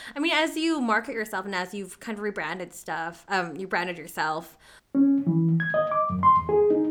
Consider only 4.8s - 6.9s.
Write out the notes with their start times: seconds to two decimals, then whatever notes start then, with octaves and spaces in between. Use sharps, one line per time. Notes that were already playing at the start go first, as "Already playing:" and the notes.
4.95 C#4
5.27 E3
5.60 G#6
5.74 D#5
5.91 D6
6.10 F#2
6.23 C6
6.37 E2
6.49 G#4
6.70 D#4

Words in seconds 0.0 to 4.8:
I mean, as you market yourself and as you've kind of rebranded stuff, um, you branded yourself,